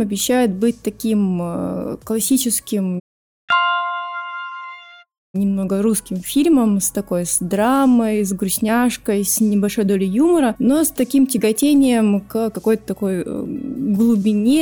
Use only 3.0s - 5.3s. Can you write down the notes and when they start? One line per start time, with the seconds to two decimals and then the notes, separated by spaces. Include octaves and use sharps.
3.50 F5 C6 F6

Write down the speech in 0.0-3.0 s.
обещает быть таким э, классическим,